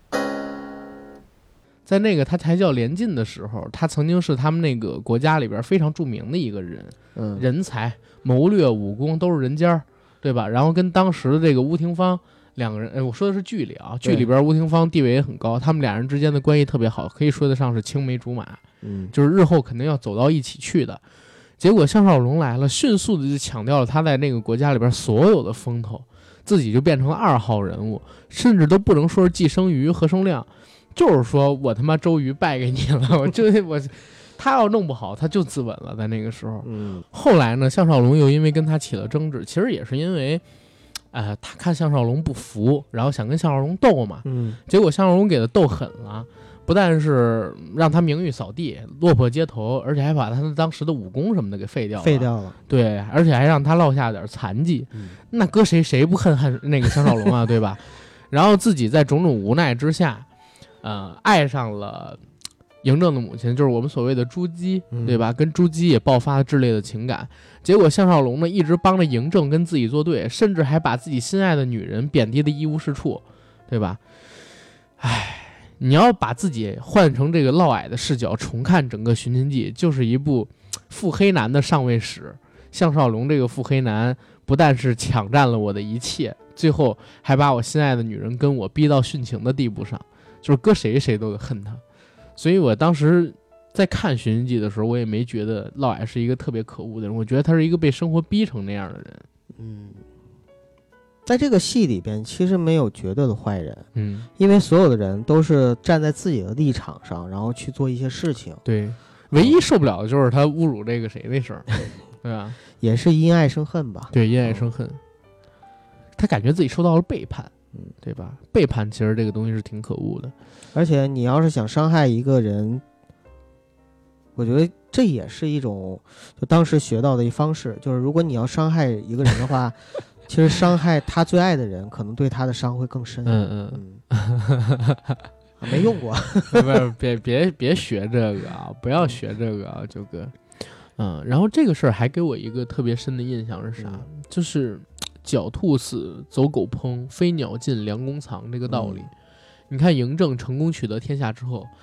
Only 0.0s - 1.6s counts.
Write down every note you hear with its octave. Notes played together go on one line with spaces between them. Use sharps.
C#2 C4 C#4 B4 D#5